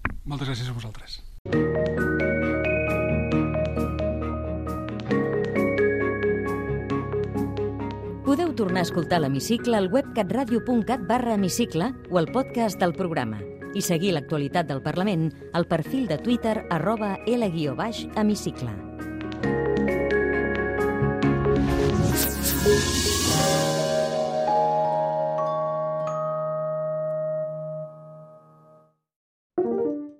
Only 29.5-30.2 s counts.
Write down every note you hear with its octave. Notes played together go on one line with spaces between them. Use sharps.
F#4
A#3
G4
A#4
D4